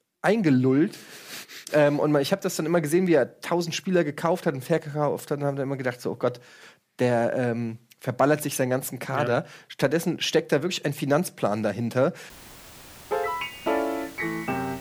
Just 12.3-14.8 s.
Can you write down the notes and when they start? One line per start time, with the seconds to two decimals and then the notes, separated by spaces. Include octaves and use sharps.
13.11 G#4 A4 C5 F5
13.24 B5 E6 B6
13.41 C#7 D#7 F7
13.66 C#4 E4 F4 A4 D5
14.18 E3 A3 A#6 B6 C#7
14.48 F#2 C3 G4 E7